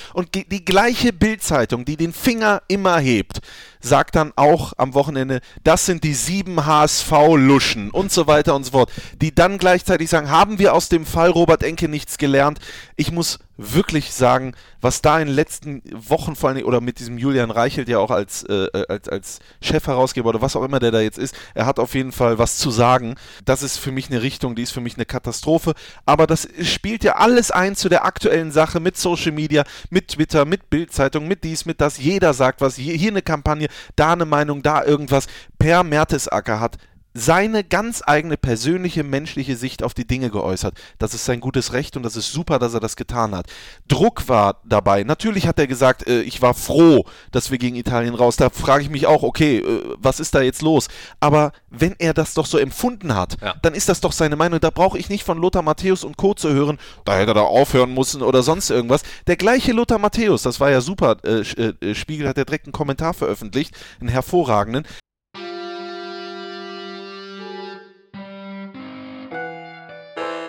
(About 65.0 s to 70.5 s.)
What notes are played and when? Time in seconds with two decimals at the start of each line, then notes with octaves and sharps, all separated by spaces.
65.35 G3 F4 F5
67.38 F#4 A4 G#5
68.14 G3 D5
68.75 C4 D#4
69.31 E3 F5 F#5
69.90 D5
70.17 E3 A4 C5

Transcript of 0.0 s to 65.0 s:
Und die gleiche Bildzeitung, die den Finger immer hebt, sagt dann auch am Wochenende, das sind die sieben HSV-Luschen und so weiter und so fort. Die dann gleichzeitig sagen, haben wir aus dem Fall Robert Enke nichts gelernt? Ich muss wirklich sagen, was da in den letzten Wochen vor allem, oder mit diesem Julian Reichelt ja auch als, äh, als, als Chefherausgeber oder was auch immer der da jetzt ist, er hat auf jeden Fall was zu sagen. Das ist für mich eine Richtung, die ist für mich eine Katastrophe. Aber das spielt ja alles ein zu der aktuellen Sache mit Social Media, mit Twitter, mit Bildzeitung, mit dies, mit das. Jeder sagt was. Hier eine Kampagne, da eine Meinung, da irgendwas. Per Mertesacker hat seine ganz eigene persönliche menschliche Sicht auf die Dinge geäußert. Das ist sein gutes Recht und das ist super, dass er das getan hat. Druck war dabei. Natürlich hat er gesagt, äh, ich war froh, dass wir gegen Italien raus. Da frage ich mich auch, okay, äh, was ist da jetzt los? Aber wenn er das doch so empfunden hat, Ja. dann ist das doch seine Meinung. Da brauche ich nicht von Lothar Matthäus und Co. zu hören, da hätte er da aufhören müssen oder sonst irgendwas. Der gleiche Lothar Matthäus, das war ja super, äh, äh, Spiegel hat ja direkt einen Kommentar veröffentlicht, einen hervorragenden.